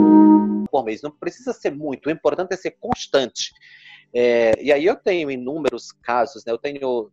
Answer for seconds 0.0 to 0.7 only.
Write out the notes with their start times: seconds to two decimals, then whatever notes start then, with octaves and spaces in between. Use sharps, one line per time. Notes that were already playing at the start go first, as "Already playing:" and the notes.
Already playing: G#3 D#4 F#4 A#4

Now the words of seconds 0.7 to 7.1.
por mês, não precisa ser muito, o importante é ser constante. É, e aí eu tenho inúmeros casos, né? Eu tenho,